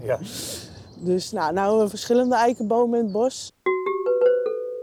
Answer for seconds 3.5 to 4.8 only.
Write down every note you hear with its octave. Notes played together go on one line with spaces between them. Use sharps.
F#4
G4
B4
B4
C5
A4